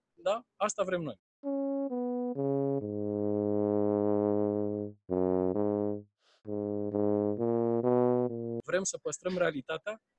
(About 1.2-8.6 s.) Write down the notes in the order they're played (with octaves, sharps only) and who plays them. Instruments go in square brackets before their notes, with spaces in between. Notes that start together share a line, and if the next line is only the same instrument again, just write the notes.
[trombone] C#4
B3
C#3
G#2
F#2
G#2
G#2
G#2
A#2
B2
A#2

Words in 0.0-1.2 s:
Da? Asta vrem noi.